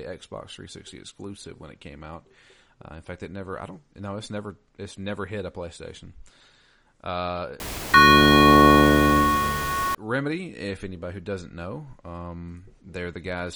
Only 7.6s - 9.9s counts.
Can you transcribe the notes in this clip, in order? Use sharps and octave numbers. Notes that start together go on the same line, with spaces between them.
D2 C#6 F#6 A#6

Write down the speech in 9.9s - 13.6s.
Remedy, if anybody who doesn't know, um, they're the guys